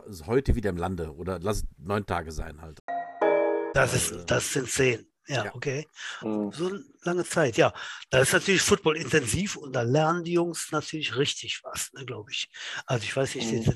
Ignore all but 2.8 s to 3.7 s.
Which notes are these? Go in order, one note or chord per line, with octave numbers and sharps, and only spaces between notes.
F5
E4 G#4 A#4 D5 D#5 G#5